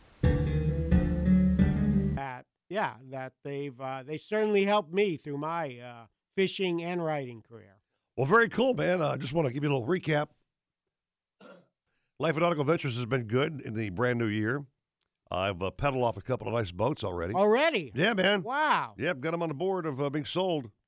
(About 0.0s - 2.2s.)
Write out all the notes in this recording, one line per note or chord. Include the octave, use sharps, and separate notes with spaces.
D2 D3 E3
D#3
E3
D2 D3 F3
F#3
D2 D3 G3
G#3
G3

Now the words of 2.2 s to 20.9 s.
that yeah, that they've uh, they certainly helped me through my uh, fishing and writing career. Well, very cool, man. I just want to give you a little recap. Life at Nautical Ventures has been good in the brand new year. I've uh, pedaled off a couple of nice boats already. Already, Yeah, man. wow, Yep, got them on the board of uh, being sold.